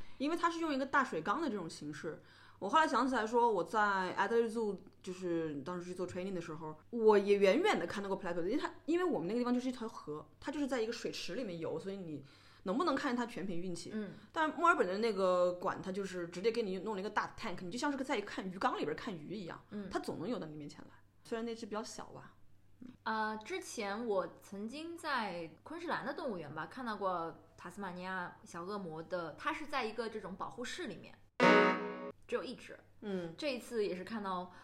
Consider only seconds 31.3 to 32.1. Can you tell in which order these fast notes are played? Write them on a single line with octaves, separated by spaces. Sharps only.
B3 F#3 D#4 G#3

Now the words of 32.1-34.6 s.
只有一只。嗯这一次也是看到、